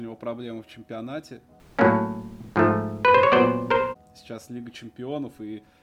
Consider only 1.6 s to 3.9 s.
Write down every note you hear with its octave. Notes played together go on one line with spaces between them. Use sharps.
A2 F#3 A#3 C#4
G#2 F3 A3
B4
C5
C#5
A#2 F#3 B3 C5 D5
A#4 C5